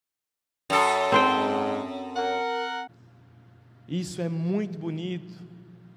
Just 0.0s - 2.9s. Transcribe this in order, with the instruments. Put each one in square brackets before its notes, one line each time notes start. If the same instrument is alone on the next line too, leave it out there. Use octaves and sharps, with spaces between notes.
[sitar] F#2 A4
[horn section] G#2 [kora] C4 C5 G5
[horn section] A#4 F#5